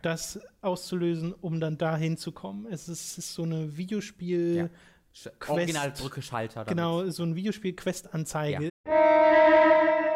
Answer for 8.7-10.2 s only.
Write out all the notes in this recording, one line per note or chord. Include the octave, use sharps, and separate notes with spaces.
D#4 E4